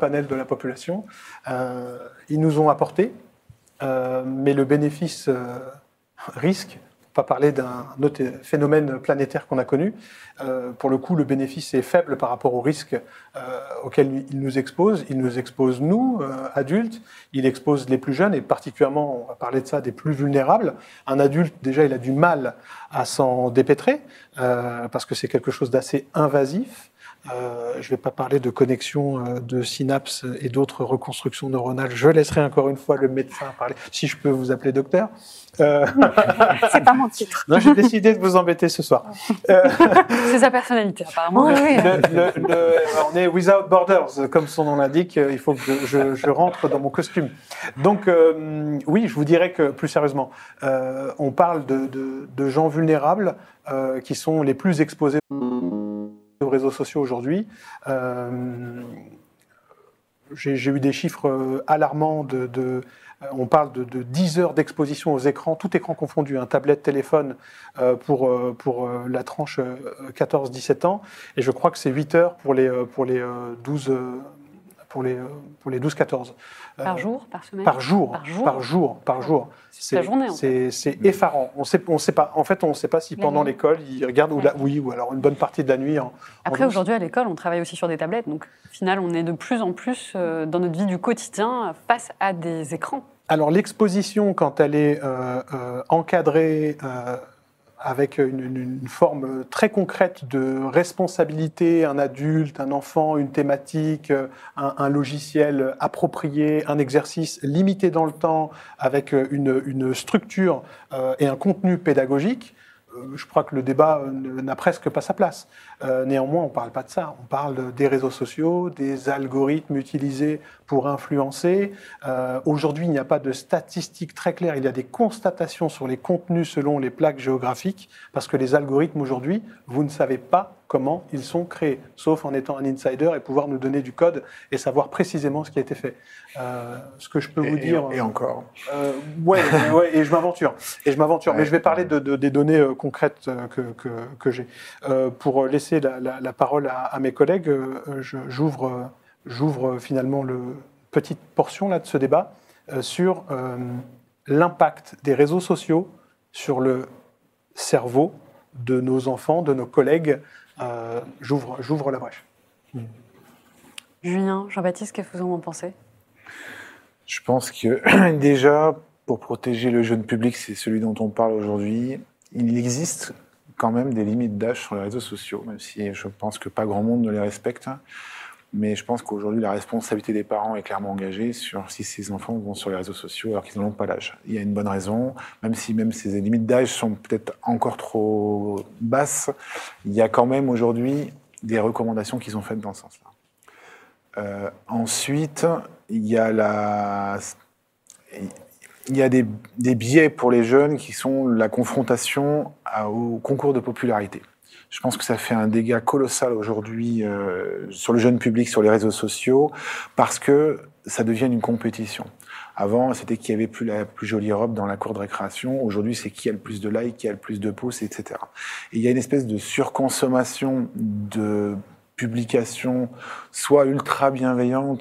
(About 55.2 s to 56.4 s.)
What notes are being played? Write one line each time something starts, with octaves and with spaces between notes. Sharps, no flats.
C#3
B2
B2
F2
G#2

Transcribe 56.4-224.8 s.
aux réseaux sociaux aujourd'hui. Euh, J'ai eu des chiffres euh, alarmants de. on parle de, de 10 heures d'exposition aux écrans, tout écran confondu, un tablette, téléphone, pour, pour la tranche euh, 14-17 ans. Et je crois que c'est 8 heures pour les, pour les euh, 12, euh, pour les, euh, pour les 12-14. Euh, Par jour, par semaine Par jour. Par jour Par jour. Par jour. C'est la journée, en C'est c'est effarant. On sait, on sait pas. En fait, on ne sait pas si La pendant l'école, ils regardent ou la, oui, ou alors une bonne partie de la nuit. En, Après, aujourd'hui, à l'école, on travaille aussi sur des tablettes. Donc, au final, on est de plus en plus euh, dans notre vie du quotidien face à des écrans. Alors l'exposition, quand elle est euh, euh, encadrée euh, avec une, forme très concrète de responsabilité, un adulte, un enfant, une thématique, euh, un, logiciel approprié, un exercice limité dans le temps, avec euh, une, structure euh, et un contenu pédagogique, je crois que le débat n'a presque pas sa place. Euh, néanmoins, on ne parle pas de ça. On parle des réseaux sociaux, des algorithmes utilisés pour influencer. Euh, Aujourd'hui, il n'y a pas de statistiques très claires. Il y a des constatations sur les contenus selon les plaques géographiques, parce que les algorithmes aujourd'hui, vous ne savez pas comment ils sont créés, sauf en étant un insider et pouvoir nous donner du code et savoir précisément ce qui a été fait. Euh, ce que je peux vous dire. Et encore. Euh, ouais, ouais, et je m'aventure. Et je m'aventure. Mais je vais parler de, de- des données concrètes que, que, que j'ai. Euh, pour laisser la, la- la parole à, à mes collègues, euh, j'ouvre, euh, j'ouvre euh, finalement le petite portion là de ce débat euh, sur euh, l'impact des réseaux sociaux sur le cerveau de nos enfants, de nos collègues. Euh, j'ouvre, j'ouvre la brèche. Julien, Jean-Baptiste, qu'est-ce que vous en pensez? Je pense que déjà, pour protéger le jeune public, c'est celui dont on parle aujourd'hui, il existe quand même des limites d'âge sur les réseaux sociaux, même si je pense que pas grand monde ne les respecte. Mais je pense qu'aujourd'hui, la responsabilité des parents est clairement engagée sur si ces enfants vont sur les réseaux sociaux alors qu'ils n'en ont pas l'âge. Il y a une bonne raison, même si même ces limites d'âge sont peut-être encore trop basses, il y a quand même aujourd'hui des recommandations qui sont faites dans ce sens-là. Euh, ensuite, il y a la, il y a des, des biais pour les jeunes qui sont la confrontation au concours de popularité. Je pense que ça fait un dégât colossal aujourd'hui euh, sur le jeune public, sur les réseaux sociaux, parce que ça devient une compétition. Avant, c'était qui avait plus la plus jolie robe dans la cour de récréation. Aujourd'hui, c'est qui a le plus de likes, qui a le plus de pouces, etc. Et il y a une espèce de surconsommation de publications, soit ultra bienveillantes,